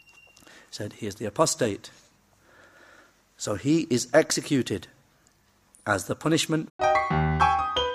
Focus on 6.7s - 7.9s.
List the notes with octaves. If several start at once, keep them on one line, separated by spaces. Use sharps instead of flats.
F#4 D#5 G5
C#6 B6 C7
D#2
G5 G#5 C#6 E6 G6
D#6
B4 G7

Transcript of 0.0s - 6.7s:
Said he is the apostate. So he is executed as the punishment